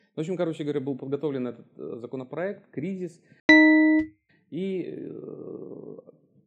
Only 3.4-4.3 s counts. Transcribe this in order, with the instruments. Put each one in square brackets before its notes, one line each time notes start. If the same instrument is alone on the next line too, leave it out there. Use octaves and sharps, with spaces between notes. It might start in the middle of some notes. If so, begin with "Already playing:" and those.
[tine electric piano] D#4 B6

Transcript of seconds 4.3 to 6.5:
и э,